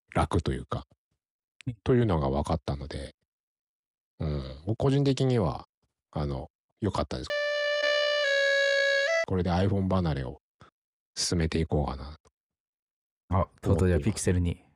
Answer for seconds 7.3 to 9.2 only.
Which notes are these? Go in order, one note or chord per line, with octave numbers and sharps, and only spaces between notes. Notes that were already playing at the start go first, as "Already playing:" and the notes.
Already playing: D5
D5
C#5
E5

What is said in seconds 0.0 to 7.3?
楽というか、というのが分かったので、うん、僕個人的には、あの、良かったです。